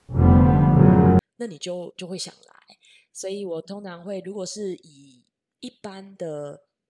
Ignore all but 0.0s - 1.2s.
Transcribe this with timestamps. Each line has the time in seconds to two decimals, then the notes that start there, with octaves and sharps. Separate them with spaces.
0.14 F1 F2 D3 F3 G3 B3
0.72 F#2 A2 C#3 F3 F#3